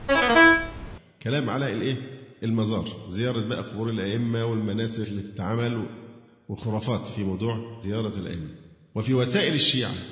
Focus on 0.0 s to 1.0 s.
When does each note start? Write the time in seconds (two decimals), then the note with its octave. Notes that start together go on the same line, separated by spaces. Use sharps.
0.09 C#4
0.15 E4
0.22 B3
0.28 A#3
0.35 E4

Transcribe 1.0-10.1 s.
كلام على الإيه؟ المزار زيارة بقى قبور الأئمة والمناسك اللي تتعمل وخرافات في موضوع زيارة الأئمة. وفي وسائل الشيعة